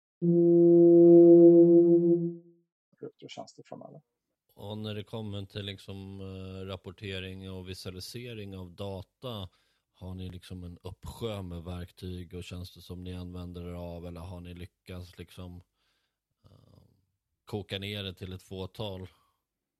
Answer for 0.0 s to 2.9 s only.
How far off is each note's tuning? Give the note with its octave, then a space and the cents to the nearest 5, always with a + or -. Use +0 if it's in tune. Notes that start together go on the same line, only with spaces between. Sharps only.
F3 -40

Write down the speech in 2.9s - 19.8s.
produkter och tjänster framöver. Och när det kommer till liksom, eh, rapportering och visualisering av data, har ni liksom en uppsjö med verktyg och tjänster som ni använder er av eller har ni lyckats liksom uh, koka ner det till ett fåtal?